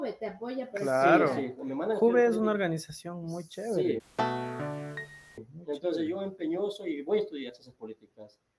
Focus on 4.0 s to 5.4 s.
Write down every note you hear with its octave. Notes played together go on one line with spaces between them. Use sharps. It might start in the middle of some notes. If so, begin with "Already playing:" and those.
B2 A3 F#4 A4
D3 D5
A#6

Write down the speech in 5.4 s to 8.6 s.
Sí, entonces yo empeñoso y voy a estudiar ciencias políticas